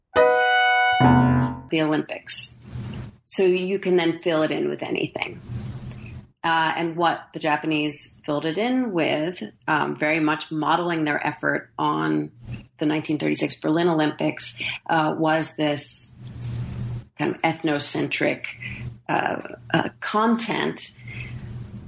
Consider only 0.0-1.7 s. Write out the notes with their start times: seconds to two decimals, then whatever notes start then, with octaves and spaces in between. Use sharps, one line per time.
0.16 B4 D#5 F#5
1.00 F1 E2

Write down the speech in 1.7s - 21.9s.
the Olympics. So you can then fill it in with anything. Uh, and what the Japanese filled it in with, um, very much modeling their effort on the 1936 Berlin Olympics, uh, was this kind of ethnocentric uh, uh, content,